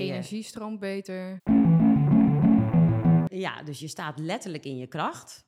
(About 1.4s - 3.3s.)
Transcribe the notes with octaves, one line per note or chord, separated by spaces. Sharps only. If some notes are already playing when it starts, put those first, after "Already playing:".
A3 C#4
E3
A3 C#4
D3
F#3 A3 C#4
D3
F#3 A3 C#4
A2
E3 B3
A2
E3 B3